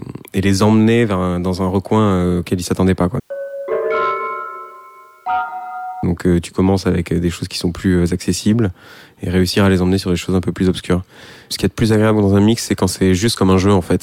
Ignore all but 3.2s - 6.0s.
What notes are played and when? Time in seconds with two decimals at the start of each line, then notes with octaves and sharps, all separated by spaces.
3.30 C#5
3.68 F#4 G4 A4 A#4 D5 D#5
3.91 C6 E6 F6 C#7
5.26 F#5 A#5 D#6 F6
5.48 F#5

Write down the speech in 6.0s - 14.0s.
Donc euh, tu commences avec euh, des choses qui sont plus accessibles et réussir à les emmener sur des choses un peu plus obscures. Ce qui est plus agréable dans un mix, c'est quand c'est juste comme un jeu en fait.